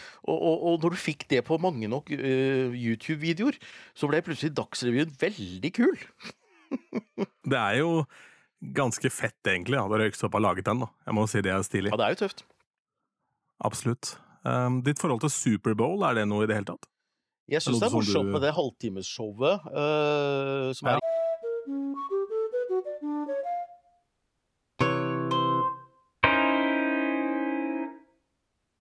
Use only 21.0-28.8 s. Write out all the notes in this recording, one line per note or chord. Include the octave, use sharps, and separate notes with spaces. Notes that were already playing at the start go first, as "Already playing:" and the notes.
E5
A#4
C#4
C#6
G4
A4
B4
F#4
D5
D4
C#5
F5
C3 E3 C#5
C5
C#4 D#4 E4 A#4 C5